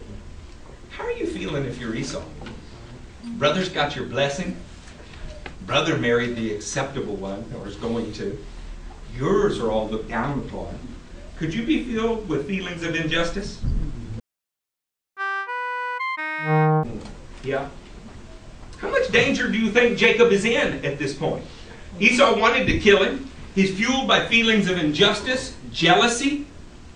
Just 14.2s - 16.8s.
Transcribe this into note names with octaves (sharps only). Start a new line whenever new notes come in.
G4
B4
C6
D#4
D#3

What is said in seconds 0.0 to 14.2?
How are you feeling if you're Esau? Brother's got your blessing. Brother married the acceptable one, or is going to. Yours are all looked down upon. Could you be filled with feelings of injustice?